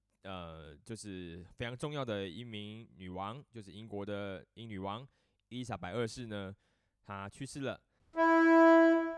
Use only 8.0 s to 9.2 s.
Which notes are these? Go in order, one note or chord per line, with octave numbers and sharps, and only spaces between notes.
E4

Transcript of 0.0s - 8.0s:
呃，就是非常重要的一名女王，就是英国的英女王伊丽莎白二世呢，她去世了，